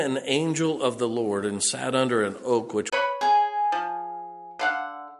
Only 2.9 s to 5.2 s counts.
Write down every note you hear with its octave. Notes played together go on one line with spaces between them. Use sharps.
B4 C#5 B5
G#4 G#5
F3
D3 F5 F#5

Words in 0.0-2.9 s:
an angel of the Lord and sat under an oak which